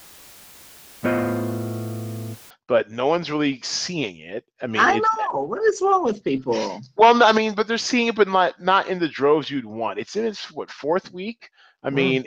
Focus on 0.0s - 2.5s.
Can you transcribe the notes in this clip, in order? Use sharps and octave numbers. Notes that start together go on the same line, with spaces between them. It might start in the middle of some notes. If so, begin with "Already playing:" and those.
A2 B3 F4 C5 D#5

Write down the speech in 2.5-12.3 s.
but no one's really seeing it. I mean, I know what is wrong with people. Well, I mean, but they're seeing it, but not not in the droves you'd want. It's in its what fourth week. I mm. mean, mm.